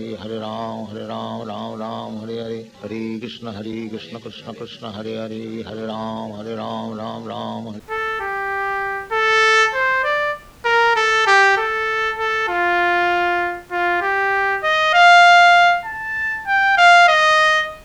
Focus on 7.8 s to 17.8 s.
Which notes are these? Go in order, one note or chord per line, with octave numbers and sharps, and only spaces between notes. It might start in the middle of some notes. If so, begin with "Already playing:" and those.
A4
G4
A4
C5
D5
A#4
A4
G4
A4
A4
F4
F4
G4
D#5
F5
A5
G5
F5
D#5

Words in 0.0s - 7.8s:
ہر رام ہر رام رام رام ہر ہر ہری کرشن ہری کرشن کرشن کرشن ہر ہری ہر رام ہر رام رام رام ہر